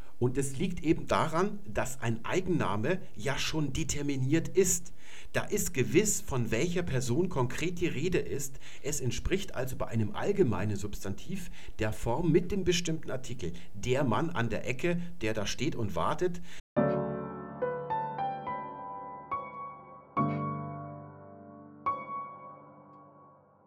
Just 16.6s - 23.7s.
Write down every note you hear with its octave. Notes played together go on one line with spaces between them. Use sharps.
D2 C#3 F#3 A3 D5
B4
A5
G5
B5
C#6
G2 D3 A3 C#6
C#6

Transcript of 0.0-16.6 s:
Und es liegt eben daran, dass ein Eigenname ja schon determiniert ist. Da ist gewiss, von welcher Person konkret die Rede ist. Es entspricht also bei einem allgemeinen Substantiv der Form mit dem bestimmten Artikel. Der Mann an der Ecke, der da steht und wartet.